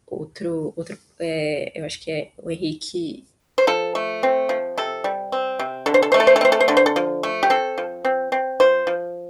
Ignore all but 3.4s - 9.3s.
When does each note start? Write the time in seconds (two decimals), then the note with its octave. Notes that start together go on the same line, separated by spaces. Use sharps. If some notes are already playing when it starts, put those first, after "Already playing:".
3.58 C5
3.67 F3 A4
3.95 A3
4.23 C4
4.49 F3
4.78 C3 A4
5.04 G3
5.32 C4
5.59 C3
5.86 D3 A4
5.94 C5
6.03 A4
6.12 A3 C5
6.20 A4
6.27 C5
6.36 A4
6.41 C4 C5
6.52 A4
6.60 C5
6.68 D3 A4
6.77 C5
6.86 A4
6.96 F3
7.23 A3
7.43 G4
7.50 C4 A4
7.78 F3
8.05 C4
8.32 C4
8.60 F3 C5
8.87 F3